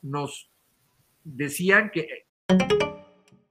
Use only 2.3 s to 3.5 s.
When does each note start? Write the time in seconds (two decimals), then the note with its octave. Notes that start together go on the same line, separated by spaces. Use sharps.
2.50 F#3
2.60 C4
2.70 G#4
2.81 D4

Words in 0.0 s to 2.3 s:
nos decían que,